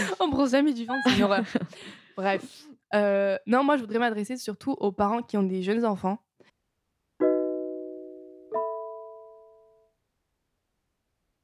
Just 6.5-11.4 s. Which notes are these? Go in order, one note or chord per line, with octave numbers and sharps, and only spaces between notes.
D#4 F#4 B4 D#5
A4 E5 B5